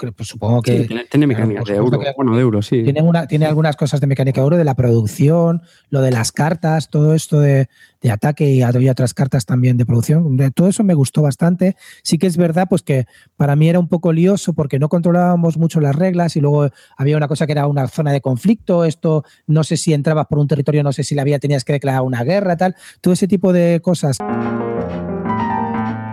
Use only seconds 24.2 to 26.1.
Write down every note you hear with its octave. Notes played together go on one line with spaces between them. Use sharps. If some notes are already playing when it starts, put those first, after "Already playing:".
Already playing: G#3 F#5 G#5
A#2
A#2
A#3
F2
F2
G3
A2 B5
A2 A#5
G5 A5
A#3
A2
A2